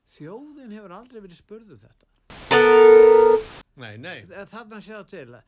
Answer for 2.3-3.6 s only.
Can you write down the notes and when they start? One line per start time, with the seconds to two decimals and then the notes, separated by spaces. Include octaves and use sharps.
2.51 B3 A4 A#4